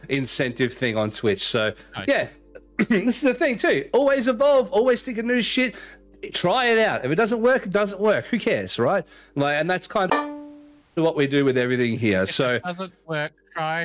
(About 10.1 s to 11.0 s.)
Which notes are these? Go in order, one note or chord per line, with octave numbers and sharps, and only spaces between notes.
D4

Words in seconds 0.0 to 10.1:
incentive thing on Twitch. So, Nice. yeah, this is the thing too. Always evolve, always think of new shit. Try it out. If it doesn't work, it doesn't work. Who cares, right? Like, and that's kind